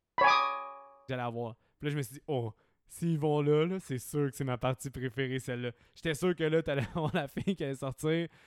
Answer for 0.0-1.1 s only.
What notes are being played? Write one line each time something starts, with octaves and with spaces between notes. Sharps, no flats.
C#5 G#5 B5 D6 D#6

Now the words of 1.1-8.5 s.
j'allais avoir. Puis là, je me suis dit, oh, s'ils vont là, là c'est sûr que c'est ma partie préférée, celle-là. J'étais sûr que là, t'allais avoir la fille qui allait sortir,